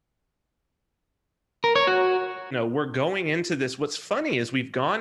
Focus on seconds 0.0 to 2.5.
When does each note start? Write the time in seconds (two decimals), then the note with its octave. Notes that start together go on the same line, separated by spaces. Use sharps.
1.64 A#4
1.76 C#5
1.87 F#4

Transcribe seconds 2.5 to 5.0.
know we're going into this, what's funny is we've gone